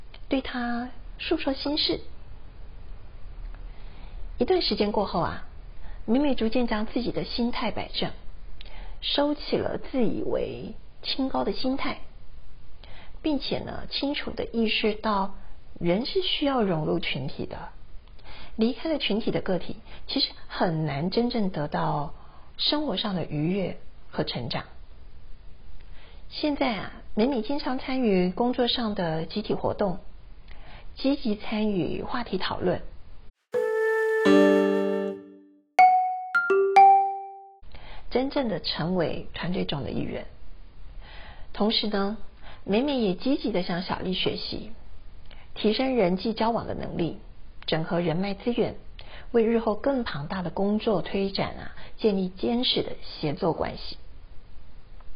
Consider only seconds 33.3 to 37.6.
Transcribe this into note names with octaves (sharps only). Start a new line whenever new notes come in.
A4 B4
G3 D4 D5
F#5
F6
G4
G5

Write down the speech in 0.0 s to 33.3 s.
对他诉说心事。一段时间过后啊，美美逐渐将自己的心态摆正，收起了自以为清高的心态，并且呢，清楚的意识到人是需要融入群体的。离开了群体的个体，其实很难真正得到生活上的愉悦和成长。现在啊，美美经常参与工作上的集体活动，积极参与话题讨论，